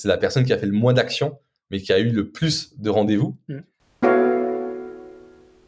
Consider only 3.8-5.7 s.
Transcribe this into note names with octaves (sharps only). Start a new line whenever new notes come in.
B3 E4 F#4 A4 C#5 F5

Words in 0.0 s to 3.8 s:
C'est la personne qui a fait le moins d'actions, mais qui a eu le plus de rendez-vous. Mhm.